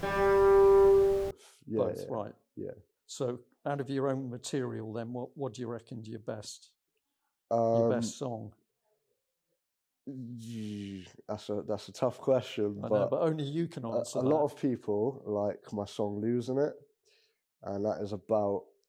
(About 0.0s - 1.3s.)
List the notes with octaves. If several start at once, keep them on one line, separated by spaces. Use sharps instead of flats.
G3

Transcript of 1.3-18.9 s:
both. Yeah, both, yeah, right. yeah. So, out of your own material, then, what what do you reckon your best Um, your best song? That's a that's a tough question, I but, know, but only you can a, answer a that. lot of people like my song "Losing It," and that is about